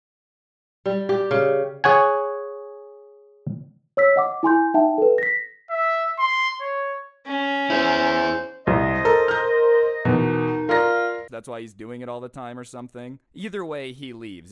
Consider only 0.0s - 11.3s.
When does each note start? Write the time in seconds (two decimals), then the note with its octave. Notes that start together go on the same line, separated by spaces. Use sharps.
0.86 G3
1.09 G4
1.31 C#3
1.84 G#4 C#5 F#5 G#5
3.97 C#5 E6 B6
4.16 D#5 F#5 D6
4.43 E4 G#5 C6 G6
4.74 D#4 E5 F#5 G5 A5
4.98 A4 B4
5.18 A#6 B6
5.70 E5
6.19 C6
6.61 C#5
7.26 C#4
7.70 E4 G#4 C5
8.67 C2 C5 D#5
9.05 A4 A#4
9.28 F6 G6
10.05 E2 B2 D#4
10.69 F4 A#4 D5 A#6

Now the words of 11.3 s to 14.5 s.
That's why he's doing it all the time or something. Either way, he leaves.